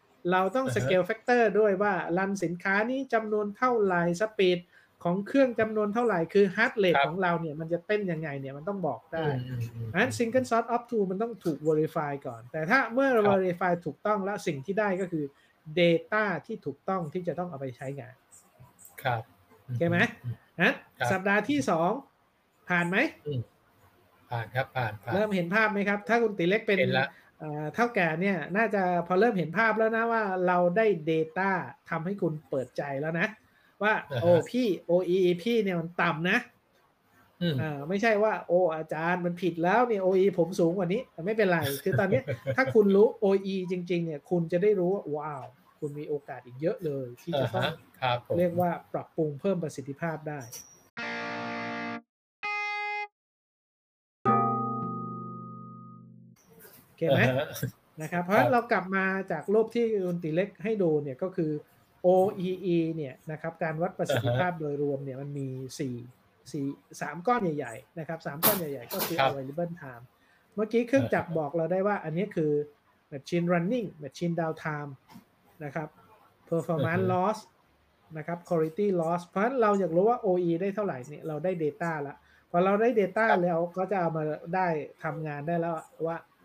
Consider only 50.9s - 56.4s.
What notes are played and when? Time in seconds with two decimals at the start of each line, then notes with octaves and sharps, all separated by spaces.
50.98 A#3 D4
52.44 G#4
54.26 B2 A3 A#3 G4 D#6
54.82 F3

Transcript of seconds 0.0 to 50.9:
เราต้อง scale factor ด้วยว่า run สินค้านี้จำนวนเท่าไหร่ speed ของเครื่องจำนวนเท่าไหร่คือ heart rate ครับของเราเนี่ยมันจะเต้นยังไงเนี่ยมันต้องบอกได้อืมอืมอืมอัน single source of truth มันต้องถูก verify ก่อน แต่ถ้าเมื่อครับ verify ถูกต้องแล้วสิ่งที่ได้ก็คือ data ที่ถูกต้องที่จะต้องเอาไปใช้งาน ครับโอเคไหมนะครับสัปดาห์ที่สองผ่านไหมผ่านครับผ่านผ่านเริ่มเห็นภาพไหมครับ ถ้าคุณติเล็กเป็นเห็นละ เอ่อเท่าแก่เนี่ย น่าจะพอเริ่มเห็นภาพแล้วนะว่าเราได้ Data ทำให้คุณเปิดใจแล้วนะ ว่าอ่าฮะโอ้พี่ OE พี่เนี่ยมันต่ำนะ อืมอ่าไม่ใช่ว่าโอ้อาจารย์มันผิดแล้วเนี่ย OE ผมสูงกว่านี้แต่ไม่เป็นไร คือตอนเนี้ย ถ้าคุณรู้ OE จริง ๆ เนี่ย คุณจะได้รู้ว่าว้าว คุณมีโอกาสอีกเยอะเลย ที่จะต้องาฮะครับผมเรียกว่าปรับปรุงเพิ่มประสิทธิภาพได้